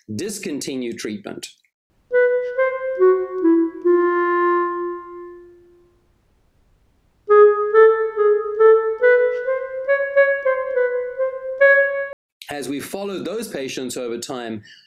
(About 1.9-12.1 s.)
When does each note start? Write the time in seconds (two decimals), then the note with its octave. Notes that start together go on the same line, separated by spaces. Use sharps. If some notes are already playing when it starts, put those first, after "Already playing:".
2.13 B4
2.56 C5
2.99 F#4
3.42 E4
3.85 F4
7.30 G#4
7.73 A4
8.16 G#4
8.59 A4
9.02 B4
9.46 C5
9.88 C#5
10.16 C#5
10.45 C5
10.74 B4
11.18 C5
11.61 C#5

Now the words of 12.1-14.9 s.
As we followed those patients over time,